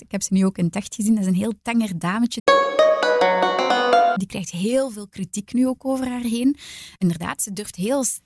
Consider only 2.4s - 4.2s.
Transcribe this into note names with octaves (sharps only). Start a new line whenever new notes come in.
C#5
D#5
B4
F#3
F#4
C4
B3
F5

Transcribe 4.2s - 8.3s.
Die krijgt heel veel kritiek nu ook over haar heen. Inderdaad, ze durft heel